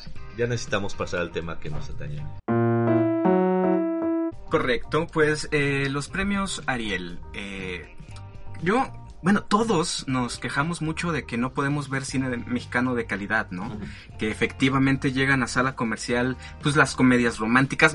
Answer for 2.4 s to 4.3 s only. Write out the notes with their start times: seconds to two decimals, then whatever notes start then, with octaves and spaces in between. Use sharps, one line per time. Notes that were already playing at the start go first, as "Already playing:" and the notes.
2.48 A#2
2.87 E4
3.25 F#3
3.64 E4
4.02 E4